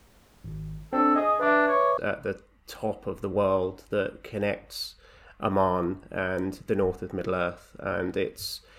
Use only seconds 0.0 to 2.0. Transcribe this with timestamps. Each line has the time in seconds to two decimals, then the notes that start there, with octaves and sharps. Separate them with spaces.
0.44 G#1
0.93 C4 D4 A4
1.15 G#4 D#5 D#6
1.40 D4 B4 E5 D6
1.68 C#5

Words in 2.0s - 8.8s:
at the top of the world that connects Aman and the north of Middle Earth. And it's